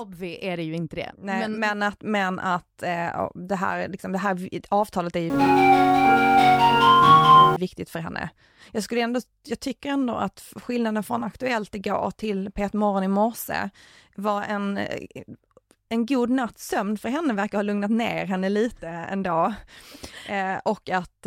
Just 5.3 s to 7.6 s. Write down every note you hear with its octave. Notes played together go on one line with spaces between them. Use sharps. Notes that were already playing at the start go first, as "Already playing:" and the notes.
Already playing: C#3 A#3 C#4
F#3 G#5
G5
C#4 F#5
G5
A#3
G5
C#3 F#5
A#5
A#3
C6
D#3 C#6
C6
F#3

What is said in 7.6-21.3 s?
viktigt för henne. Jag skulle ändå, jag tycker ändå att skillnaden från Aktuellt igår till P1 Morgon i morse var en en god natts sömn för henne verkar ha lugnat ner henne lite ändå. Eh, och att...